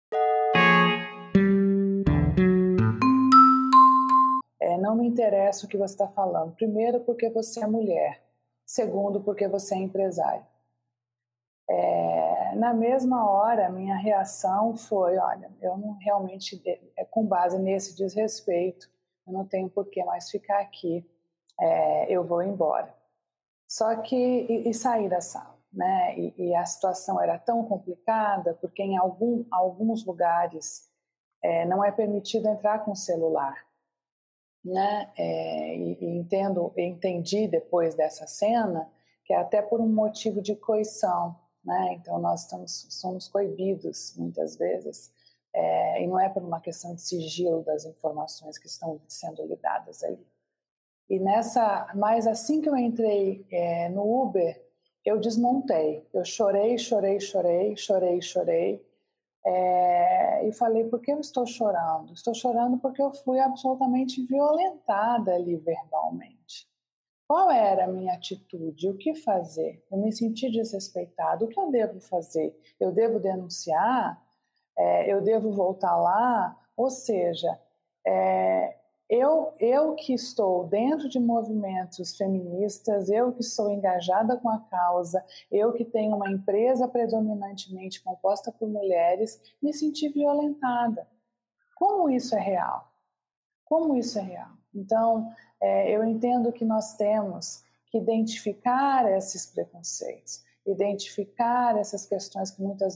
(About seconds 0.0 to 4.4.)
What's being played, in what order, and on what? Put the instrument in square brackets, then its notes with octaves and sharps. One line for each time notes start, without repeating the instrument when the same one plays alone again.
[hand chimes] A4 D#5 F#5
[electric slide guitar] F3 [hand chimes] A#3 G#6 A#6 [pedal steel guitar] G#4 [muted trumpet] C#5
[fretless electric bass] G3
B1 E2 D3
F#3
A2
[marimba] C4
E6
C6
C6